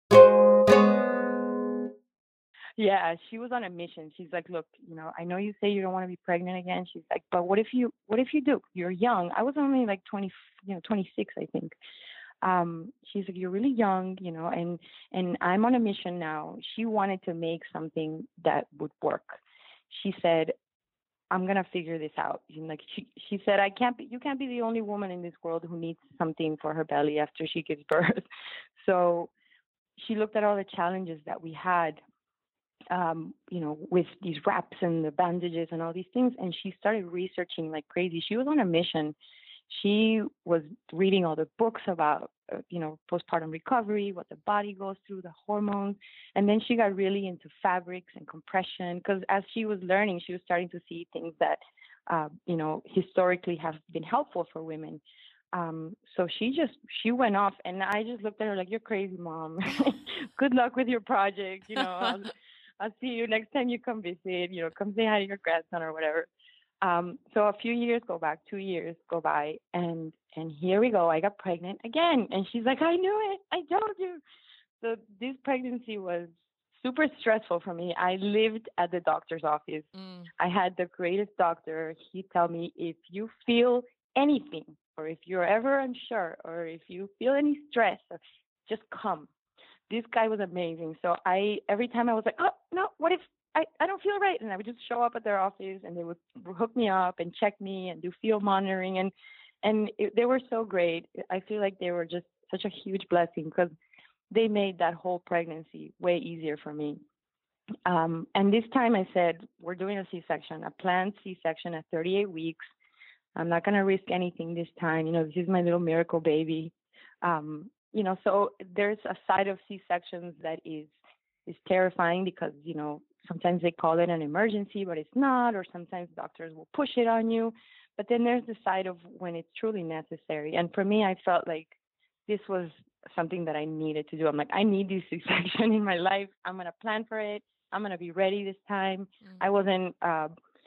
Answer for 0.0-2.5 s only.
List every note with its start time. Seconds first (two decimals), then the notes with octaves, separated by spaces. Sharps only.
0.11 G#3 F#4 C5
0.67 G#3 B3 C#5